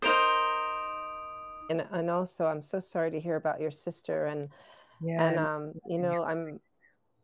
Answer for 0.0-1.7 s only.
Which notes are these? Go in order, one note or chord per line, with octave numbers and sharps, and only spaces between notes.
D#4 A#4 C5 D#6 D7 F7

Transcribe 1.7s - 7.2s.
And and also I'm so sorry to hear about your sister and yeah. and um, you know, I'm